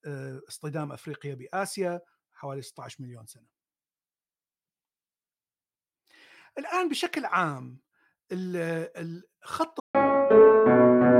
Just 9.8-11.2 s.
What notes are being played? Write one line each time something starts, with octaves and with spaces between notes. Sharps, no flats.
C#4
A3
B2
B2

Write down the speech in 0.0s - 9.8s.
آه، اصطدام أفريقيا بآسيا حوالي 16 مليون سنة. الآن بشكل عام خط